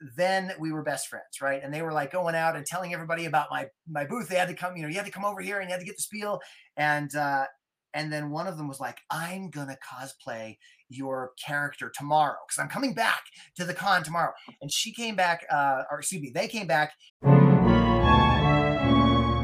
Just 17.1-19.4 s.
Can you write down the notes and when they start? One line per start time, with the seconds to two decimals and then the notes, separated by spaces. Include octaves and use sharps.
17.25 C#3 F3 F#3 A3 B3 D4
17.62 A#1 D#3 A#3 F4 C#5 B5
18.01 D2 G#2 B2 G#5 A5 C#6
18.39 D3 E5
18.81 D2 A#2 C#4 C#6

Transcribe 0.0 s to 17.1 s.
then we were best friends, right? And they were like going out and telling everybody about my my booth. They had to come, you know, you had to come over here and you had to get the spiel. And uh, and then one of them was like, "I'm gonna cosplay your character tomorrow because I'm coming back to the con tomorrow." And she came back, uh, or excuse me, they came back